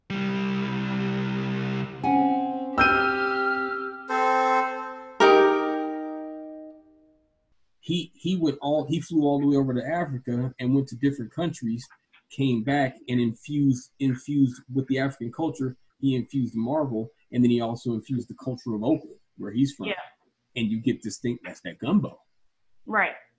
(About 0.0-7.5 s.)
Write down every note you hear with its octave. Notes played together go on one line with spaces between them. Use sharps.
C2 G3
C4 C#4 F#5 G#5
C4 G4 E6 F6 G6 D#7
C4 A4 C5
D#4 G4 A#4